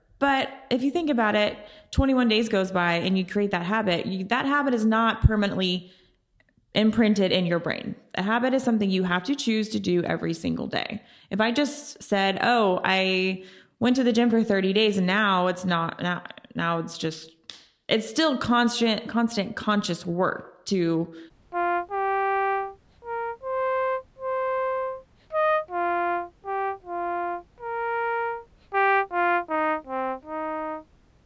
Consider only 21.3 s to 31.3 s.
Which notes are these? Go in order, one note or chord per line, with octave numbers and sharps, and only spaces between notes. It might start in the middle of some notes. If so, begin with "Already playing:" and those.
F4
G4
A#4
C5
C5
D#5
F4
G4
F4
A#4
G4
F4
D#4
C4
D#4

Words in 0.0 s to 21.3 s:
But if you think about it, 21 days goes by and you create that habit, you, that habit is not permanently imprinted in your brain. A habit is something you have to choose to do every single day. If I just said, "Oh, I went to the gym for 30 days and now it's not now now it's just it's still constant constant conscious work to